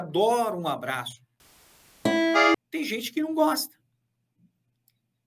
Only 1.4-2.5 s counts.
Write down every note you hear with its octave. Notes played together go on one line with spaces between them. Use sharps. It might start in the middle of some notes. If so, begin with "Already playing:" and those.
E4
G#4 D5 F5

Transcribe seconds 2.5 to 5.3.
Tem gente que não gosta.